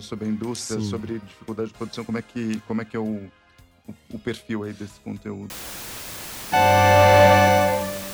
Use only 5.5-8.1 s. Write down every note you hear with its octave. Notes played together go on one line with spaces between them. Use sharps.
G2 C5 D5 F#5 A5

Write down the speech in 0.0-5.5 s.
sobre a indústria, Sim. sobre dificuldade de produção? Como é que, como é, que é o, o, o perfil aí desse conteúdo?